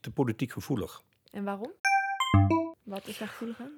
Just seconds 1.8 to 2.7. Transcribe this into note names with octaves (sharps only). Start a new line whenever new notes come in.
G5
C6
G2
E4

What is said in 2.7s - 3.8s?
Wat is daar gevoelig aan?